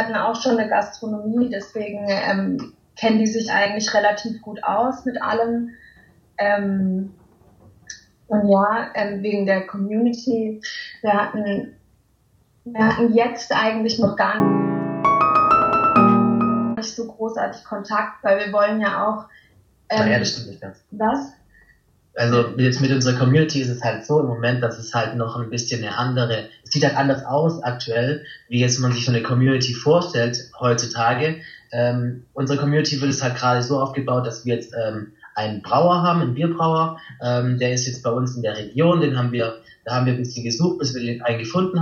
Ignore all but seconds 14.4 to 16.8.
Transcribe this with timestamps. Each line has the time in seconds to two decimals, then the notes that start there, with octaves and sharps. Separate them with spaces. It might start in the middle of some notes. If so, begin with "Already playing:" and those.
Already playing: C#3 E3 G3 C#6
15.05 C#6
15.21 D#6
15.35 D#6
15.51 E6
15.62 E6
15.73 E6
15.84 E6
15.96 A#2 G3 D#6
16.41 D#6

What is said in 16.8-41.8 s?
nicht so großartig Kontakt, weil wir wollen ja auch. Ähm, naja, das stimmt nicht ganz. Was? Also jetzt mit unserer Community ist es halt so im Moment, dass es halt noch ein bisschen eine andere, es sieht halt anders aus aktuell, wie jetzt man sich so eine Community vorstellt heutzutage. Ähm, unsere Community wird es halt gerade so aufgebaut, dass wir jetzt ähm, einen Brauer haben, einen Bierbrauer, ähm, der ist jetzt bei uns in der Region, den haben wir da haben wir ein bisschen gesucht, bis wir einen gefunden